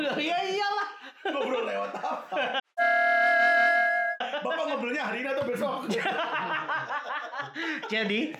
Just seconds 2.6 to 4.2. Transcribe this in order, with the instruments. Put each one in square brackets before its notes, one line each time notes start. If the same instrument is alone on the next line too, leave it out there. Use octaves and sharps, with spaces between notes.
[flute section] E5 F5 G#6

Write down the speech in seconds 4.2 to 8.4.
Bapak ngobrolnya hari ini atau besok? Jadi,